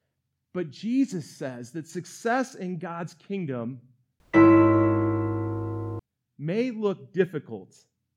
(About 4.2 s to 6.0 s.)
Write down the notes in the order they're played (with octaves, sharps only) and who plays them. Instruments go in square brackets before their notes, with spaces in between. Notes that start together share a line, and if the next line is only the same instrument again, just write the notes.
[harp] G#1 E4 C#5 B6 E7